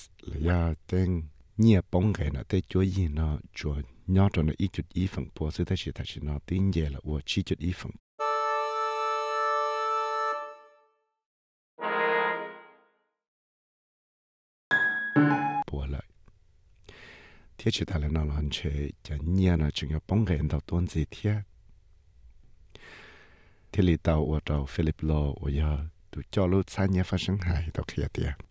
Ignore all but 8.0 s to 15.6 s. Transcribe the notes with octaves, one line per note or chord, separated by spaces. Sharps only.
A4 D5 E6
F2 A2 D#3 G#3 A#4
G#6
D3
G#5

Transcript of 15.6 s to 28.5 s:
bùa lại thế chỉ là nó là chế cho nhiên nó chỉ có bóng cái đầu tuần gì thế Thì li tàu ở tàu Philip Law ở do tụ cho sáng nhé phát sinh hại tàu kia tiệt